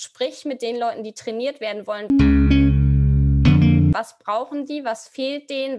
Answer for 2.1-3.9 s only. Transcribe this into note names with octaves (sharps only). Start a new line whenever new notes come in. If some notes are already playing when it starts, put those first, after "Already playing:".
Already playing: C#4
C#2 C#3
C#4
F2 D3 B3
A#3